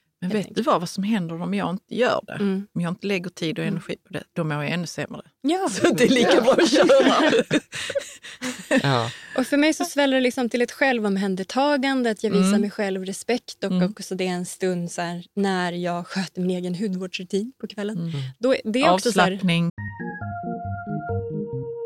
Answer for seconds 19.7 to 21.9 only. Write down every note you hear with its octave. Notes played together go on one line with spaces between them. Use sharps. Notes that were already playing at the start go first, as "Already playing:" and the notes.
G#2 A#5
F3 A#3 G#5
G#2 F5
F3 A#3
G2
D#3 G#3
G2 A#4
D#3 G#3
C3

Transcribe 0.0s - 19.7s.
Men vet du vad, vad som händer om jag inte gör det? Mm. Om jag inte lägger tid och mm. energi på det, då mår jag ännu sämre. Ja. Så det är lika ja. bra att köra. ja. Och för mig så sväller det liksom till ett självomhändertagande, att jag visar mm. mig själv respekt och mm. också det är en stund så här, när jag sköter min egen hudvårdsrutin på kvällen. Mm. Då, det är avslappning.